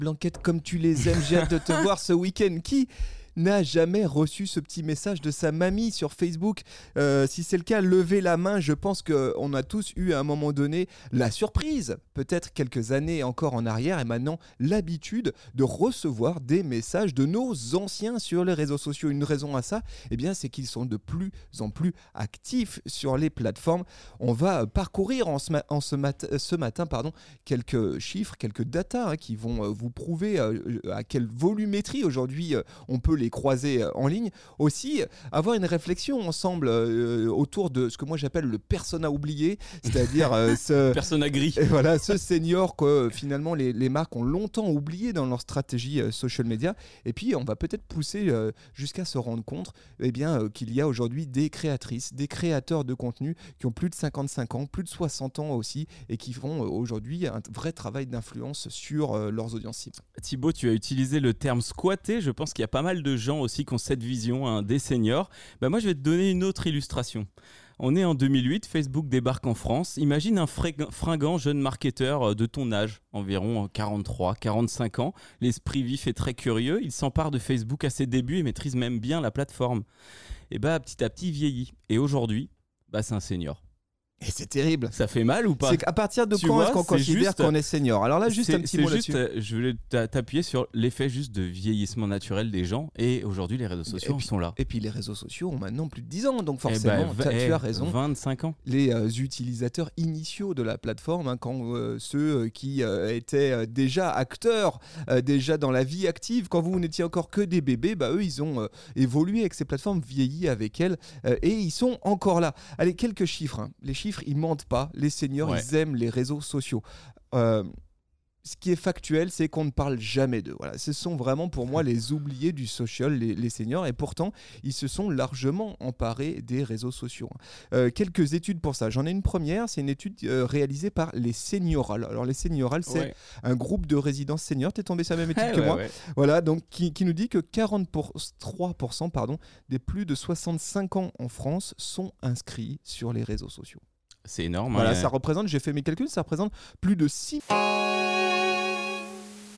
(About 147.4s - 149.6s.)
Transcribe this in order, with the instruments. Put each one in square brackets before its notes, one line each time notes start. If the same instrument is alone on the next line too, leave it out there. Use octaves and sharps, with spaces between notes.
[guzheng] G#3 [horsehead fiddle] F#4 [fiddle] C#5 G#5